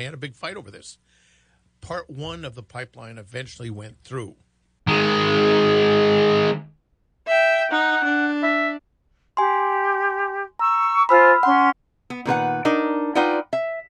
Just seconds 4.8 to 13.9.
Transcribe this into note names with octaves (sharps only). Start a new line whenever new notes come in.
D#3 G#3
E5 G5
D#4 F#5
D4
E5
G4 G#5 C6
A#5 C#6 E6
F4 C5 G#5 B5 E6 F6
C#4 F#5 C6
B3
A#2 D#3 B4 F#5
D4 D#4 A#4
D#4 F4 B4 D5 F#5 G5
E5